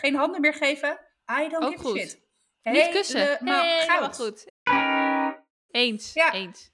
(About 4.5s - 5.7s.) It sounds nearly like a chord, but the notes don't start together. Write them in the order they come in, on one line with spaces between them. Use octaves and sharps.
B4 C#4 G4 D#4 A#4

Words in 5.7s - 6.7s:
Eens. Ja. Eens.